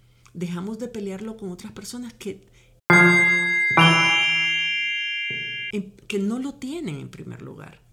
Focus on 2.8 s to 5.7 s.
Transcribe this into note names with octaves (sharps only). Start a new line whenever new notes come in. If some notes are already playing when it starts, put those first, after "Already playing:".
F3 G#6 C7
E3 D7 F7 G7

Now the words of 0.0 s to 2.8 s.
Dejamos de pelearlo con otras personas que,